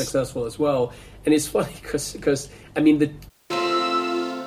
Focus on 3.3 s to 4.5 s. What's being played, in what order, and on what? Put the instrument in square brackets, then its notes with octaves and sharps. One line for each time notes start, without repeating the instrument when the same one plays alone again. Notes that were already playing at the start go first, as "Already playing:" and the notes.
[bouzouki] D#3 A3 C4 [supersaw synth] F4 [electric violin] E6